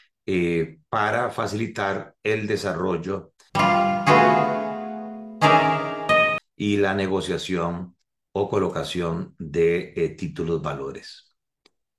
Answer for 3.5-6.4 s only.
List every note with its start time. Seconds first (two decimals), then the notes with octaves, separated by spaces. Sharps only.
3.55 G3 F4
4.07 A3 B3 F4 F#4 G#4
5.41 C#4 D#4 G#4 A#4 D5 E5
6.09 D#5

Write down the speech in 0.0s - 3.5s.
eh, para facilitar el desarrollo